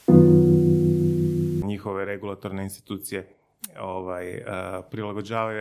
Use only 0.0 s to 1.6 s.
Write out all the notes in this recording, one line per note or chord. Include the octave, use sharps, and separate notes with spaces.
F#2 D#3 F#3 B3 F4